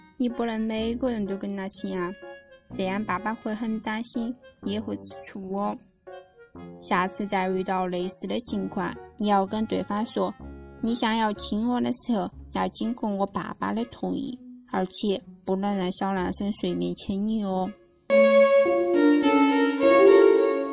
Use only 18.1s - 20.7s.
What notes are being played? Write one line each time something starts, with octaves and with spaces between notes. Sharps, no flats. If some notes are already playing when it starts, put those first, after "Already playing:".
Already playing: A3 C#5
F4
D4 A#4
C#4 A4
A#4
E4 C#5
F4
G4
A4 A#4
C#5